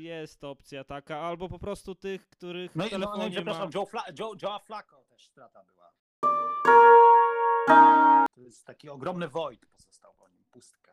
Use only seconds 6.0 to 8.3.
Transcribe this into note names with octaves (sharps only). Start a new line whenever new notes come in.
D5
A#4 C#5
C#4 D#4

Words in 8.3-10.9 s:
To jest taki ogromny void pozostał po nim, pustka.